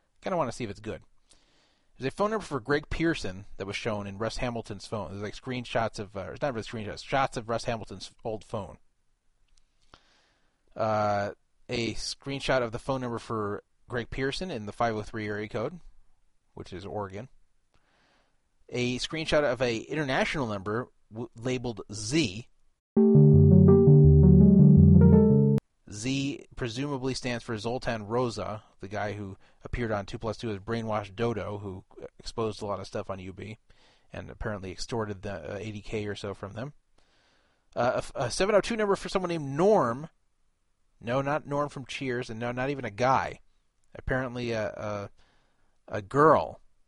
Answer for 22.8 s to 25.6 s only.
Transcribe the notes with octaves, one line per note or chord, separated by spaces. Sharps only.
A3 G4
D3
F#2
F#3
A#3 G4
D3
D#2
F#3
G#3
D3
F2
F3
A#4
G#3 A4
C#3